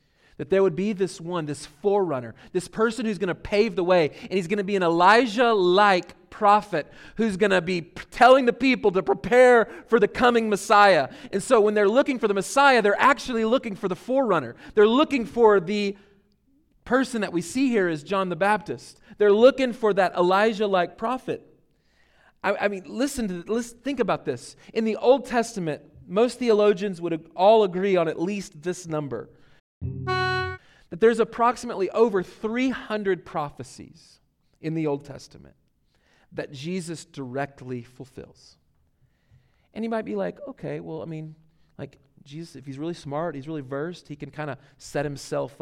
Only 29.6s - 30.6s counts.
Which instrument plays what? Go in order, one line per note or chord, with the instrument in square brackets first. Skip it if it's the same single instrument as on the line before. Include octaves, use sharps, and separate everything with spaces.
[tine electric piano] F#2 C3
[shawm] F#4